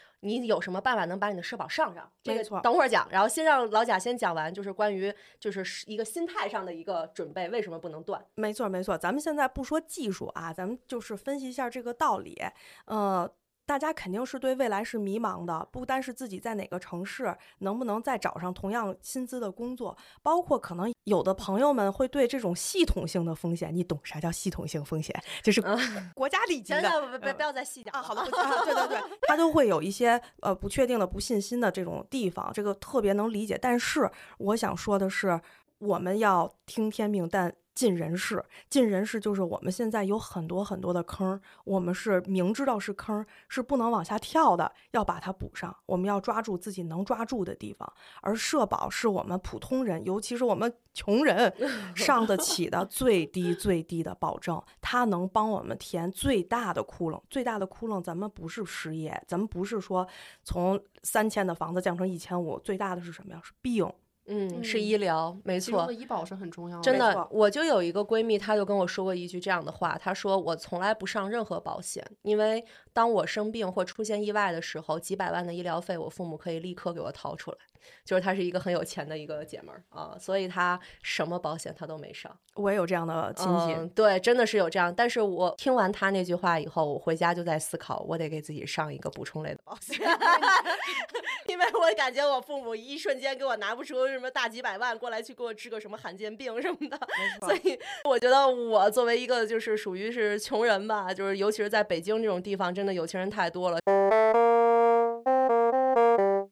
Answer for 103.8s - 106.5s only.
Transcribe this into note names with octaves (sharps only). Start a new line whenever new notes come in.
G3
A3
A#3
C4
A#3
C4
A#3
G3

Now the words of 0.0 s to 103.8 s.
你有什么办法能把你的社保上上？这个等会儿讲，然后先让老贾先讲完，就是关于就是一个心态上的一个准备，为什么不能断？没错没错，咱们现在不说技术啊，咱们就是分析一下这个道理，呃。大家肯定是对未来是迷茫的，不单是自己在哪个城市能不能再找上同样薪资的工作，包括可能有的朋友们会对这种系统性的风险，你懂啥叫系统性风险？就是国家里级的，不不不要再细讲啊！好的，对对对，他都会有一些呃不确定的、不信心的这种地方，这个特别能理解。但是我想说的是，我们要听天命，但。尽人事，尽人事就是我们现在有很多很多的坑，我们是明知道是坑，是不能往下跳的，要把它补上。我们要抓住自己能抓住的地方，而社保是我们普通人，尤其是我们穷人上得起的最低最低的保证，它能帮我们填最大的窟窿。最大的窟窿，咱们不是失业，咱们不是说从三千的房子降成一千五，最大的是什么呀？是病。嗯，是医疗，没错，医保是很重要的。真的，我就有一个闺蜜，她就跟我说过一句这样的话，她说我从来不上任何保险，因为当我生病或出现意外的时候，几百万的医疗费，我父母可以立刻给我掏出来。就是她是一个很有钱的一个姐们儿啊，所以她什么保险她都没上。我也有这样的亲戚，对，真的是有这样。但是我听完她那句话以后，我回家就在思考，我得给自己上一个补充类的保险，因为我感觉我父母一瞬间给我拿不出什么大几百万过来去给我治个什么罕见病什么的。所以我觉得我作为一个就是属于是穷人吧，就是尤其是在北京这种地方，真的有钱人太多了。